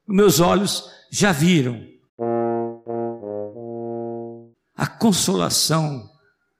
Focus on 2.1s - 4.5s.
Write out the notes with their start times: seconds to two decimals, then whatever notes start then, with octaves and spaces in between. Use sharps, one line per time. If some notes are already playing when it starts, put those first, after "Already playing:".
2.20 A#2
2.87 A#2
3.21 G#2
3.54 A#2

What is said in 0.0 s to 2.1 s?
Meus olhos já viram